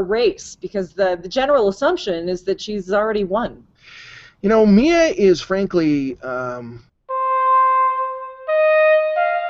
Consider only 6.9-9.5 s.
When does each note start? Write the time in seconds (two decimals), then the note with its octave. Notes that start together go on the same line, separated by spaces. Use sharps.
7.11 C5
8.48 D#5
9.16 F5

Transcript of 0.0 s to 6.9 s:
a race? Because the, the general assumption is that she's already won. You know, Mia is frankly um,